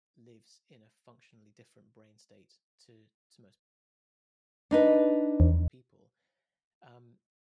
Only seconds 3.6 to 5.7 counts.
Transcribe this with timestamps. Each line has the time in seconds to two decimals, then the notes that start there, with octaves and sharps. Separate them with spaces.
4.71 D4 D#4 B4
5.40 E2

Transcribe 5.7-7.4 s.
people. Um,